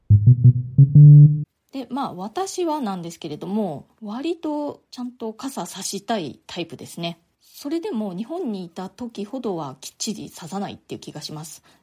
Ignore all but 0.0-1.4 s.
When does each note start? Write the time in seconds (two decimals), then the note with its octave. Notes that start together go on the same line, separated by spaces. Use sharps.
0.10 G#2
0.27 B2
0.44 B2
0.78 C#3
0.95 D3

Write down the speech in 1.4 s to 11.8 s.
でまあ私はなんですけれども割とちゃんと傘さしたいタイプですねそれでも日本にいた時ほどはきっちりささないっていう気がします